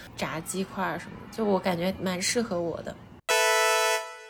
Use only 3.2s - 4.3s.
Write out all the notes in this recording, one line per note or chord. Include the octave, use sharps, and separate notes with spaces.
A4 B4 E5